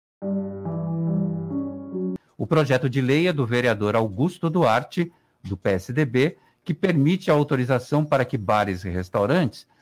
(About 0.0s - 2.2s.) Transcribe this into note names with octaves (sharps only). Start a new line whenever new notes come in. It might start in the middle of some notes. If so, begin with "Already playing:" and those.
G2
E3
G2
C#4
F#3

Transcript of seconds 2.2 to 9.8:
O projeto de lei é do vereador Augusto Duarte, do PSDB, que permite a autorização para que bares e restaurantes